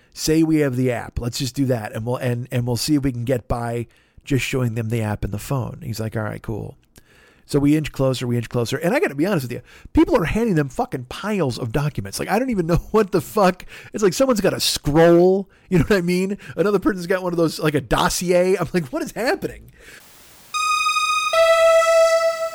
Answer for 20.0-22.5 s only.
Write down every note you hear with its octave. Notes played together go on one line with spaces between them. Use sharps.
D#6
E5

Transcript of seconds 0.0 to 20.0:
Say we have the app. Let's just do that, and we'll and and we'll see if we can get by just showing them the app and the phone. He's like, all right, cool. So we inch closer, we inch closer. And I got to be honest with you, people are handing them fucking piles of documents. Like, I don't even know what the fuck. It's like someone's got a scroll. You know what I mean? Another person's got one of those, like a dossier. I'm like, what is happening?